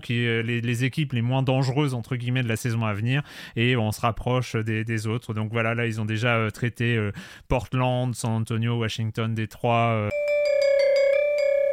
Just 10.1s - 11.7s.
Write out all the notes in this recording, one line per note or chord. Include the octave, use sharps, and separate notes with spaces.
D5
D5
C#5
C#5
C5
C#5
D5
C#5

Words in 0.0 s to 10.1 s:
qui est euh, les, équipes les moins dangereuses, entre guillemets, de la saison à venir. Et on se rapproche des, autres. Donc voilà, là, ils ont déjà euh, traité Portland, San Antonio, Washington, Détroit,